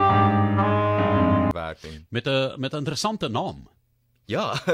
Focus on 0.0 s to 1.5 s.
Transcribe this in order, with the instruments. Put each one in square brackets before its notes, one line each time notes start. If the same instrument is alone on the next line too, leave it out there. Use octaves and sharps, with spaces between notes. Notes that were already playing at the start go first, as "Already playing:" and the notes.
Already playing: [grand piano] G2 [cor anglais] G4
[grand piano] G#2
[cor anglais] G3
G#3
[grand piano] G2
F2